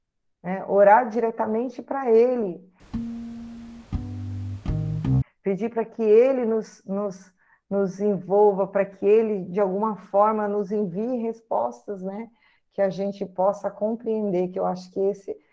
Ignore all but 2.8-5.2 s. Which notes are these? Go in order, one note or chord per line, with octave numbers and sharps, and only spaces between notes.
A#3
G2 B3
A1 D#3
C2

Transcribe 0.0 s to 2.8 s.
Né? Orar diretamente para Ele,